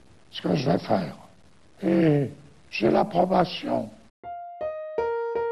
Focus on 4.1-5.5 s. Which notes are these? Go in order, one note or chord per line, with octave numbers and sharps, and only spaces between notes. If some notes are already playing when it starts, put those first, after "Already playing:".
F5
D#5
A#4
A#4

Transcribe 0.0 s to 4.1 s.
ce que je vais faire. Et j'ai l'approbation